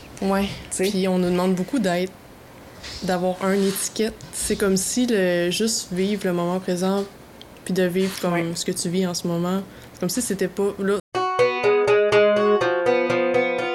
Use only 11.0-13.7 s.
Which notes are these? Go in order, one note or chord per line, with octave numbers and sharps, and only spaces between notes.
F#4
B3
G#3
G#3
G#3
F#4
F3
B3
F3
B3
F4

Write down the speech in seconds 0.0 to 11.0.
Ouais. tu sais? Puis on nous demande beaucoup d'être, d'avoir un étiquette. C'est comme si le juste vivre le moment présent, puis de vivre comme ce que tu vis en ce moment. C'est comme si c'était pas là.